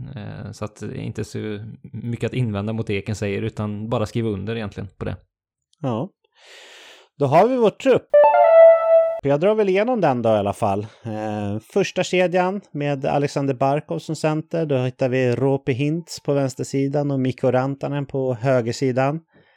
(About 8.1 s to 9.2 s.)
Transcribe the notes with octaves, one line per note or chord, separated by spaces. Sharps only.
D5
A5
F5
E5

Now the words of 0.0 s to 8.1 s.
Eh, så att inte så mycket att invända mot det Eken säger, utan bara skriva under egentligen på det. Ja. Då har vi vår trupp.